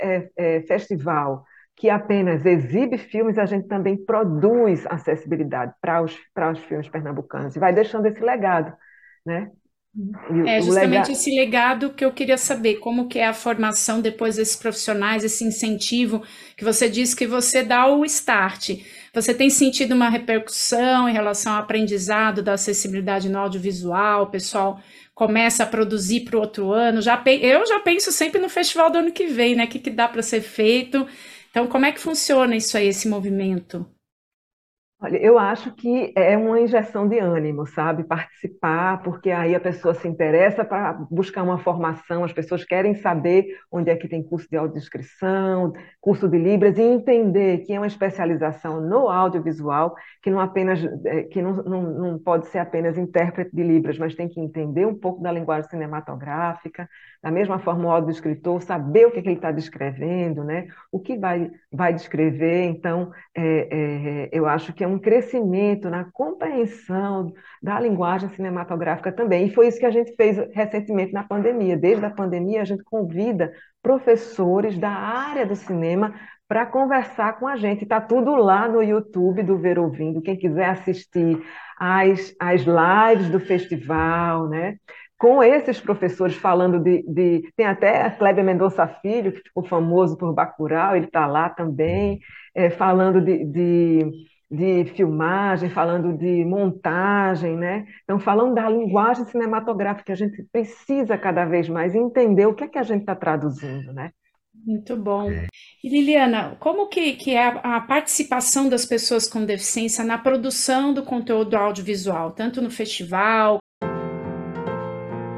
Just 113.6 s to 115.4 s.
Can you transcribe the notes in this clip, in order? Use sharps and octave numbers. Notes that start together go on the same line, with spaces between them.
E2 C3 F3 A4 C5
E2 C3 F3
A#4
A#2 F3 A#3 A4 C5
A#2 F3 A#3